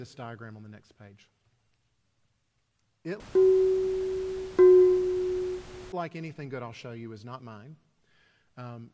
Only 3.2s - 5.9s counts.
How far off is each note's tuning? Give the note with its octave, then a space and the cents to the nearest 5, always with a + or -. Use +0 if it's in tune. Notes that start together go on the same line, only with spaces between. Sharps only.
F#4 +30
F#4 -15